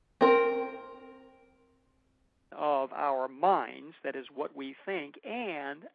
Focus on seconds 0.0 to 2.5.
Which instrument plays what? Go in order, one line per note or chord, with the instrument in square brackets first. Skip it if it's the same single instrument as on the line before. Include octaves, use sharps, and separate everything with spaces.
[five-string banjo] C4 A#4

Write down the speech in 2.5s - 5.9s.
of our minds, that is what we think, and